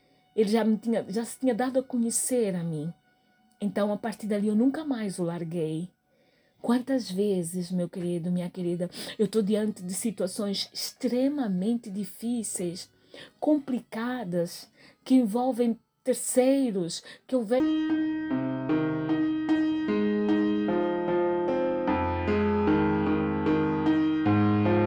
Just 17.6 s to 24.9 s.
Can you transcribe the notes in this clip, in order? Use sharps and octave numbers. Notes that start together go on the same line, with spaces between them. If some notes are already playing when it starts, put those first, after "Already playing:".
Already playing: D#4
D#4
C3
D#3
D#4
D#4
G#3
D#4
F3
F3
C4
F2
G#3
D#3
D#3
D#3
D#4
G#2
F3